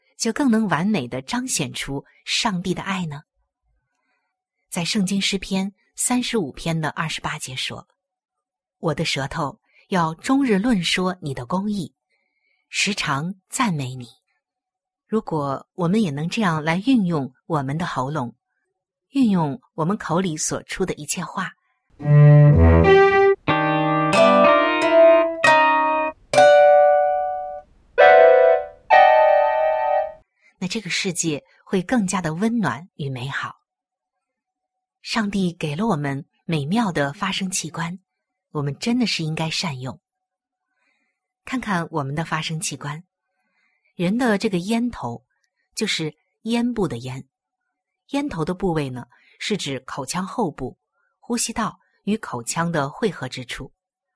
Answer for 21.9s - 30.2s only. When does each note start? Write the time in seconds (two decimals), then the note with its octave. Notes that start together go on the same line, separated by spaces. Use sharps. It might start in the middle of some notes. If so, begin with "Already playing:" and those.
22.04 D3
22.54 E2
22.87 G4
23.48 D#3 D4 G4
24.13 G3 B3 D4 D5 E5
24.44 D#4 F4 A#4
24.82 E4
25.44 C#4 D#4 D#5
26.33 D5 F#5
27.98 B4 C5 D5 E5 F#5
28.90 D5 D#5 F#5 G5 A5